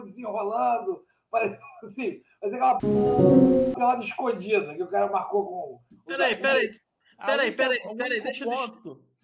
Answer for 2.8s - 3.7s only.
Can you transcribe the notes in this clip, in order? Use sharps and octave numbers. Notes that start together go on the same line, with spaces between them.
G#3
B3
B3
F#3
C4